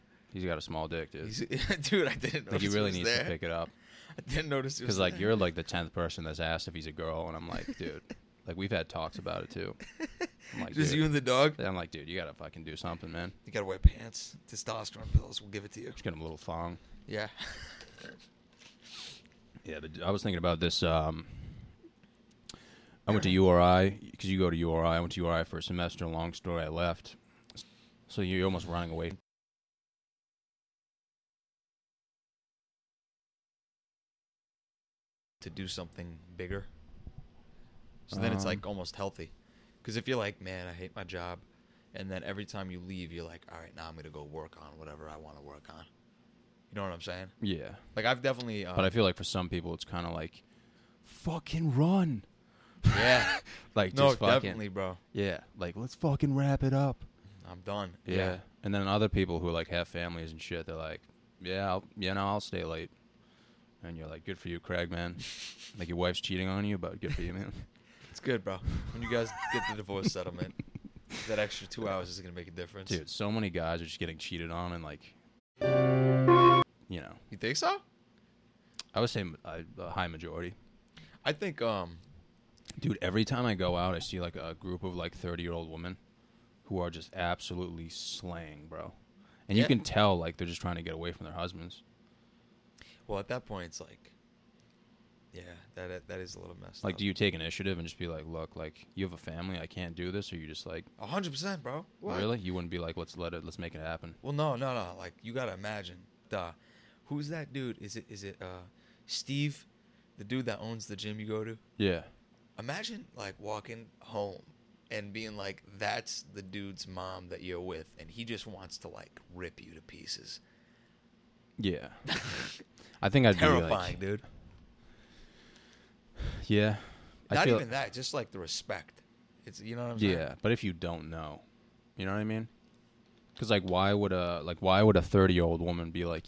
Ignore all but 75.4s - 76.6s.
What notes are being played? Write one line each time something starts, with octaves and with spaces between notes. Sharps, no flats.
C3 F#4 G4 D5
F4 G4 C#6